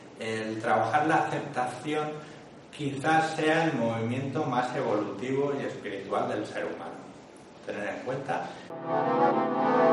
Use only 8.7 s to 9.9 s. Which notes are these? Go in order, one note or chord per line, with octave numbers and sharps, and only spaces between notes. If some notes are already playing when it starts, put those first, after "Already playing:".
Already playing: D2 C3 E3
A3 B3
A#3 C4
B3 C#4
A#3 C4
B3
C4
A3 B3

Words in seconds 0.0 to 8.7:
el trabajar la aceptación quizás sea el movimiento más evolutivo y espiritual del ser humano. Tener en cuenta